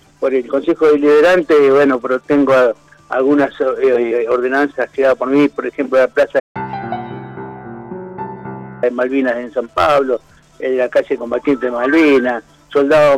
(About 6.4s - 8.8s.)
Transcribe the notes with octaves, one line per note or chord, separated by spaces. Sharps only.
C2 A5
G5
A#2
F#5
C2
C2
A#2
F#3
C2 A5
C2